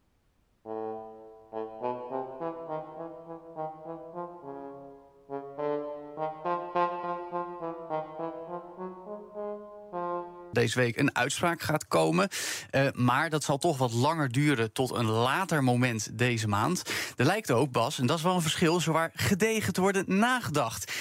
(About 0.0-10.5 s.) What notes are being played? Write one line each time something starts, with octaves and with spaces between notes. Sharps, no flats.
A2
A2
B2
C3
E3
D#3
E3
E3
D#3
E3
F3
C#3
C#3
D3
D#3
F3
F3
F3
F3
E3
D#3
E3
F3
F#3
G#3
G#3
F3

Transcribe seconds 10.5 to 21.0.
deze week, een uitspraak gaat komen. Maar dat zal toch wat langer duren tot een later moment deze maand. Er lijkt ook, Bas, en dat is wel een verschil, zowaar gedegen te worden nagedacht.